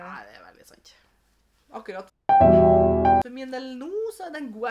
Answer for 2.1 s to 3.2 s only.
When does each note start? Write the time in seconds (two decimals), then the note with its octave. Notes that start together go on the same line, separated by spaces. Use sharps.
2.29 G5
2.40 E2 B2 G3 E5
3.05 G5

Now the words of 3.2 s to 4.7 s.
for min del nå så er det en god